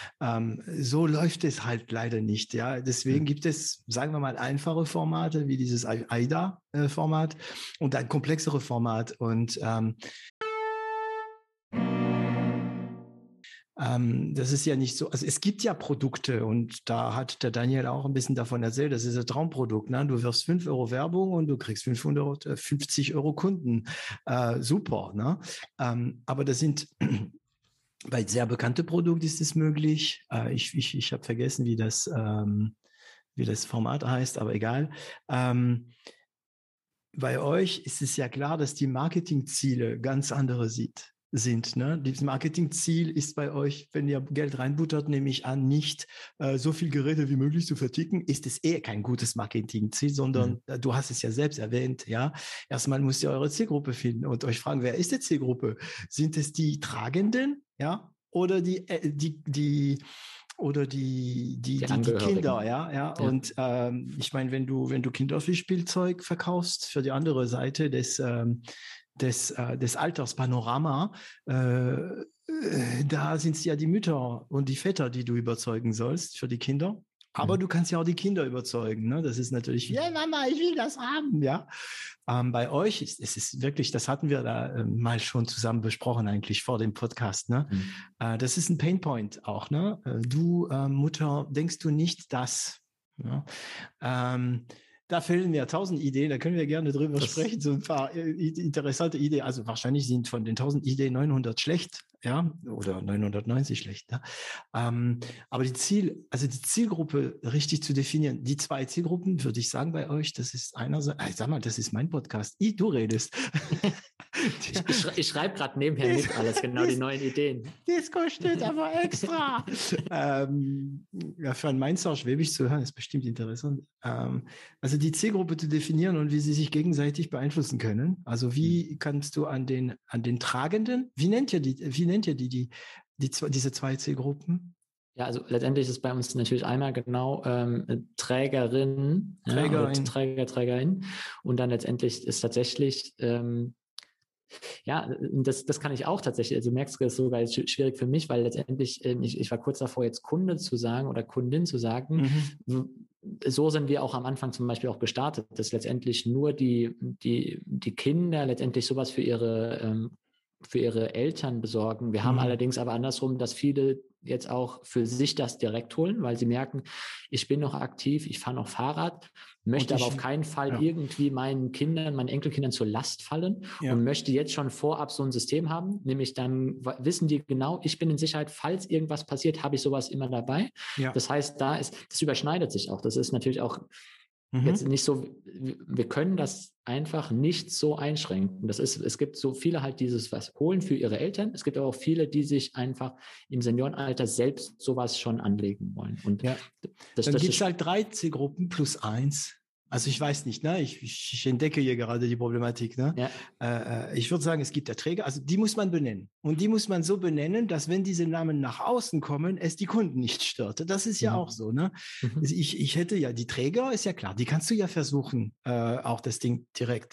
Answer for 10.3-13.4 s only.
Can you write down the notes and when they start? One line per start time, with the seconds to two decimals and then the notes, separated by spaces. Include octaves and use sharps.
10.41 A4
11.72 B2 F#3 A#3 D4